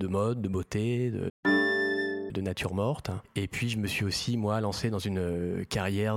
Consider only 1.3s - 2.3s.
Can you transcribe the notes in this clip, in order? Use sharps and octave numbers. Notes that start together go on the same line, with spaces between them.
G2 A3 A6